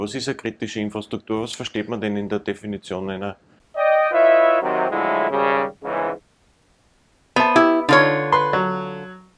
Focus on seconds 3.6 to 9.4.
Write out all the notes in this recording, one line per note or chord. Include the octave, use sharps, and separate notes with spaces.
D5 D#5 G5
E4 F4 B4 C#5 D#5 E5
C3 D#3 F#3 C4
A2 D3 F3 F#3 G#3 E4
G#1 C#3 G3
G1 G#2 C#3 E3
B3 C5 E5 A5
E4 G4
D3 D#4 F4 C#5
B4 C6
F#3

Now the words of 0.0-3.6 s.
Was ist eine kritische Infrastruktur? Was versteht man denn in der Definition einer